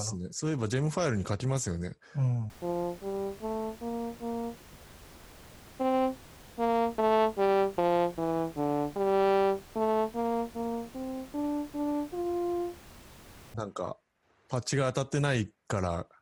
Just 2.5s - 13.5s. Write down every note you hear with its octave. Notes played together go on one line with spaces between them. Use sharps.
F3
G3
A3
A#3
A#3
C4
A#3
A3
G3
F3
E3
D3
G3
A3
A#3
A#3
C4
D4
D4
F4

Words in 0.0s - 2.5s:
そうですね。そういえばジェムファイルに書きますよね。うん。